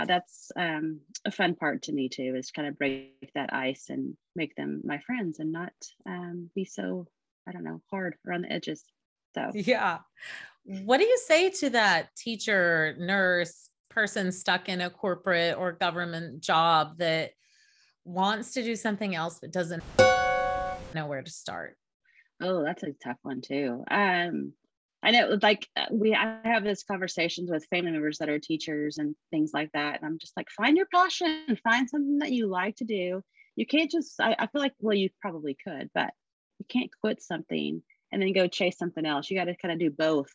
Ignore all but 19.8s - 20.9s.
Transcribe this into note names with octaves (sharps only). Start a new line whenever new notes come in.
C5 C#5 F#5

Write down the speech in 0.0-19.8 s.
that's um, a fun part to me too, is kind of break that ice and make them my friends and not um, be so, I don't know, hard around the edges. So, yeah. What do you say to that teacher, nurse, person stuck in a corporate or government job that wants to do something else but doesn't